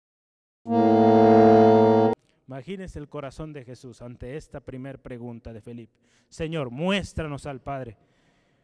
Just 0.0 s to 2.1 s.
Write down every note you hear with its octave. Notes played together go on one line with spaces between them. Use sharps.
A2 A#3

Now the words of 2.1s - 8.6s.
Imagínense el corazón de Jesús ante esta primera pregunta de Felipe. Señor, muéstranos al Padre.